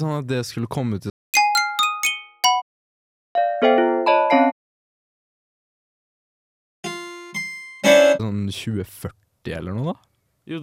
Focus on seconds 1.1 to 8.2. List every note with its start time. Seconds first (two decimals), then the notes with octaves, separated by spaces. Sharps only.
1.34 G#5 C7 D#7
1.55 F6 C7
1.79 D#6 D#7
2.03 C#7 D#7 G7
2.44 F#5 B5
3.35 D5 F5
3.62 B3 A4 C5 E5 G5
3.78 F4
4.06 C#5 D#5 A5 B5
4.30 C4 C#4 C#5 F5 A5 C7
6.84 F4
7.35 C6
7.84 C#4 D4 E4 C5 D5 F#5